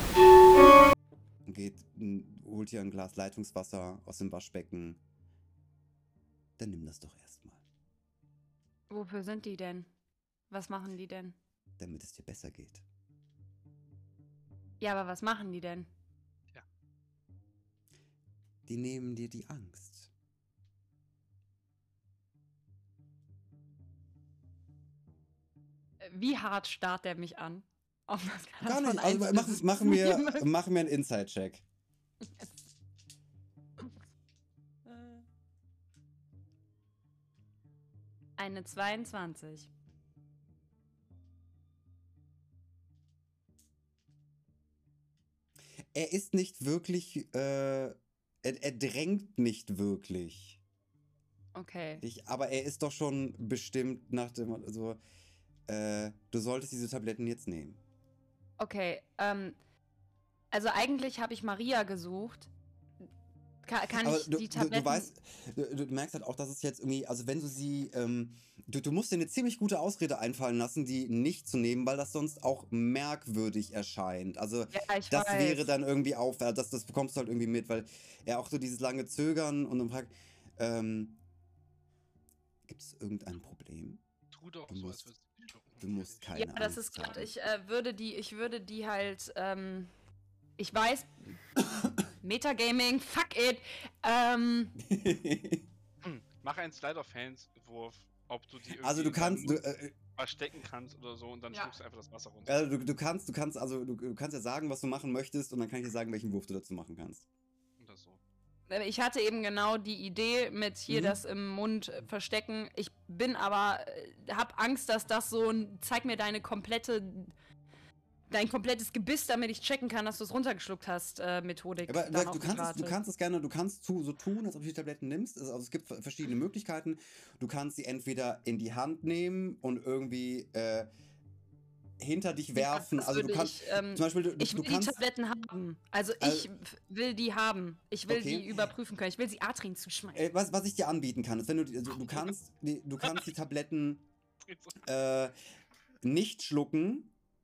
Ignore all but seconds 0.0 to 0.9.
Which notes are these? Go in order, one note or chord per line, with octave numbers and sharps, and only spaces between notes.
F#4 A5
C#4 D4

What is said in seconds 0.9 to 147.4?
und geht, holt dir ein Glas Leitungswasser aus dem Waschbecken. Dann nimm das doch erstmal. Wofür sind die denn? Was machen die denn? Damit es dir besser geht. Ja, aber was machen die denn? Die nehmen dir die Angst. Wie hart starrt er mich an? Gar nicht. Also machen, machen, wir, machen wir einen Inside-Check. Eine 22. Er ist nicht wirklich äh, er, er drängt nicht wirklich. Okay. Ich, aber er ist doch schon bestimmt nach dem, also, äh, du solltest diese Tabletten jetzt nehmen. Okay, ähm, also eigentlich habe ich Maria gesucht, kann, kann ich du, die Tabletten... Du, du weißt, du, du, merkst halt auch, dass es jetzt irgendwie, also wenn du sie, ähm, du, du musst dir eine ziemlich gute Ausrede einfallen lassen, die nicht zu nehmen, weil das sonst auch merkwürdig erscheint. Also ja, das weiß. wäre dann irgendwie auf, das, das bekommst du halt irgendwie mit, weil er auch so dieses lange Zögern und dann fragt, ähm, gibt es irgendein Problem? Tu doch du so, musst, als Du musst keine Ja, das ist gerade, ich äh, würde die, ich würde die halt, ähm, ich weiß... Metagaming, fuck it. Ähm. Mach einen Slide of Hands Wurf ob du die Also du kannst, du, äh, verstecken kannst oder so und dann Ja. schluckst du einfach das Wasser runter. also du, du kannst, du kannst, also du, du kannst ja sagen, was du machen möchtest und dann kann ich dir sagen, welchen Wurf du dazu machen kannst. Oder so. Ich hatte eben genau die Idee mit hier Mhm. das im Mund äh, verstecken. Ich bin aber, äh, hab Angst, dass das so ein, zeig mir deine komplette, dein komplettes Gebiss, damit ich checken kann, dass du es runtergeschluckt hast, äh, Methodik. Aber du, du, kannst es, du kannst es gerne, du kannst zu, so tun, als ob du die Tabletten nimmst. Also es gibt verschiedene Möglichkeiten. Du kannst sie entweder in die Hand nehmen und irgendwie äh, hinter dich werfen. das also du kannst ich, ähm, zum Beispiel, du, Ich du will die kannst. Tabletten haben. Also Also- ich f- will die haben. Ich will Okay. die überprüfen können. Ich will sie Atrin zuschmeißen. Äh, was, was ich dir anbieten kann, ist, wenn du, die- also, du kannst, die, du kannst die Tabletten äh, nicht schlucken